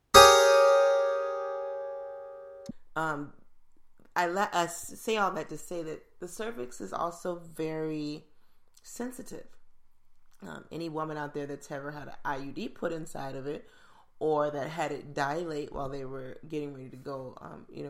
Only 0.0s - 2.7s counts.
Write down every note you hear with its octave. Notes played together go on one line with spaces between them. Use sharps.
G4 G#4 A#4 C#5 G#5 D#6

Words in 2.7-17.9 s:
um, I let us say all that to say that the cervix is also very sensitive. Um, any woman out there that's ever had an IUD put inside of it, or that had it dilate while they were getting ready to go, um, you know,